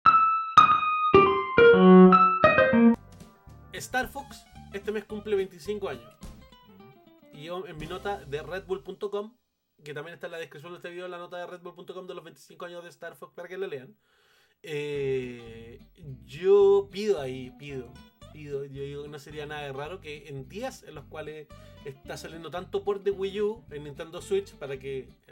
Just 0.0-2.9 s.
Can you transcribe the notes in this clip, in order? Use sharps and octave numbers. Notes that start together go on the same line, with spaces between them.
E6
D#6
D#6
G4
C6
A#4
F#3
E6
D#5
C5
A#3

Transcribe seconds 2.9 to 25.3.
Star Fox este mes cumple 25 años. Y yo en mi nota de redbull.com, que también está en la descripción de este video, la nota de redbull.com de los 25 años de Star Fox para que la lean. eh, yo pido ahí, pido, pido, yo digo que no sería nada de raro que en días en los cuales está saliendo tanto port de Wii U en Nintendo Switch para que